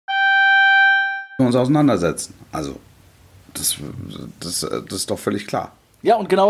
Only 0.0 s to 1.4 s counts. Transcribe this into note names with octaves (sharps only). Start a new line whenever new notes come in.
G5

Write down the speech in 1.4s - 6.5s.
wir uns auseinandersetzen. Also, das, das, das ist doch völlig klar. Ja, und genau